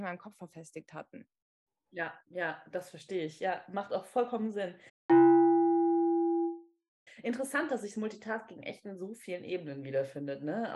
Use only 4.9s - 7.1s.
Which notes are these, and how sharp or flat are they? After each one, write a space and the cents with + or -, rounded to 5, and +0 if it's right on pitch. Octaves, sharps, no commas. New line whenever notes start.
E4 +40 G#5 -45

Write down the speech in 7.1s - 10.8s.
Interessant, dass sich Multitasking echt in so vielen Ebenen wiederfindet, ne?